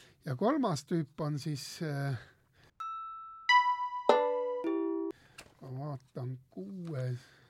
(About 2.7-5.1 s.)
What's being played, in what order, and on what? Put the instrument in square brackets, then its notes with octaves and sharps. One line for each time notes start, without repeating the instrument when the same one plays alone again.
[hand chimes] E6
[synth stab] B5
[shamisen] D4 [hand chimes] B4
[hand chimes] E4 G4